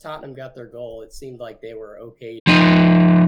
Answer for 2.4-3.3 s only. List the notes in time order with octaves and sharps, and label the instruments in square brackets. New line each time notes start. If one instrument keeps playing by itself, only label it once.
[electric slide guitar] F3 D#4